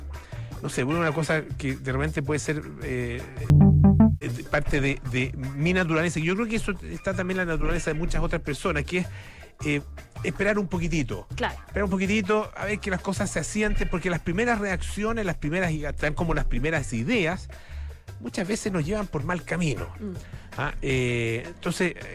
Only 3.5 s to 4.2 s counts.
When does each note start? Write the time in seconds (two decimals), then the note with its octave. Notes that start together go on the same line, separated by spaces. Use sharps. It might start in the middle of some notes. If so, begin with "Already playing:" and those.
Already playing: F1 D3
3.61 G3
3.84 G3
4.00 A3